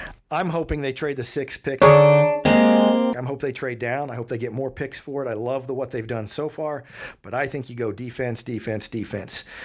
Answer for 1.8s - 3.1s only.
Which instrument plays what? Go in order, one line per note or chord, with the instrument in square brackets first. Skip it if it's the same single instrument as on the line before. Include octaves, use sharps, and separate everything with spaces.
[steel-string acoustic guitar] D3 D#4 [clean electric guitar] D4 [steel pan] G#4 C#5
[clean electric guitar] G#3 [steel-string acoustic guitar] A#3 C4 G4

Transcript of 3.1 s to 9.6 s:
I hope they trade down. I hope they get more picks for it. I love the what they've done so far, but I think you go defense, defense, defense.